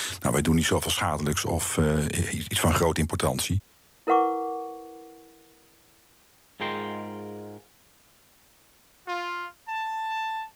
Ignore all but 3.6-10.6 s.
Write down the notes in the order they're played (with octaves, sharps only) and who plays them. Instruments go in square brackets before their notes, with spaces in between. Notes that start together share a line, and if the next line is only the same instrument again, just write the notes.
[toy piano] E4 A#4 B4 F#5 C#6 D6
[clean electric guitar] G#2 G#3 F4 A#4 G5 C6
[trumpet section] F4
A5